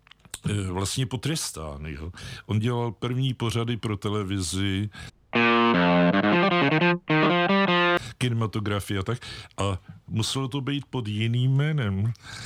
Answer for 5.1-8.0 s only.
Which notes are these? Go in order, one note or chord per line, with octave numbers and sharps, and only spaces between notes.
A#2
F2
G2
G#2
F3
G3
F3
C#3
D#3
F3
D#3
G3
F3
G3
F3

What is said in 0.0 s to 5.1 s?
eh, vlastně potrestán. Jo. On dělal první pořady pro televizi,